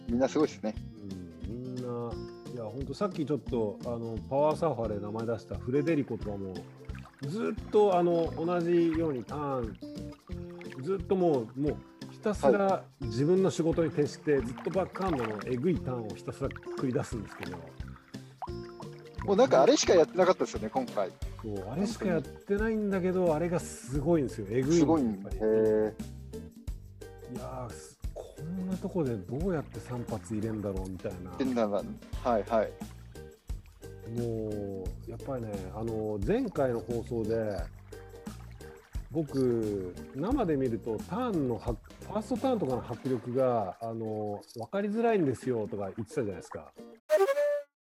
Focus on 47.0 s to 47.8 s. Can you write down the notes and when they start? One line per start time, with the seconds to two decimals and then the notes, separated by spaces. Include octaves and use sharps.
47.10 D#5
47.18 G4
47.27 C#5
47.35 D5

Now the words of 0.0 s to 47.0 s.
んなすごいですね。うん、みんな、いや、本当さっきちょっとあのパワーサーファーで名前出したフレデリコとかも、ずっとあの同じようにターン、ずっともう、もうひたすら自分の仕事に徹して、ずっとバックハンドのえぐいターンをひたすら繰り出すんですけど。もうなんかあれしかやってなかったですよね、今回。そうあれしかやってないんだけど、あれがすごいんですよ、えぐいすすごいんいや こんななとこでどうやって3発入れんだろうみたいな。はいはい。もうやっぱりねあの前回の放送で僕生で見るとターンのファーストターンとかの迫力があの分かりづらいんですよとか言ってたじゃないですか。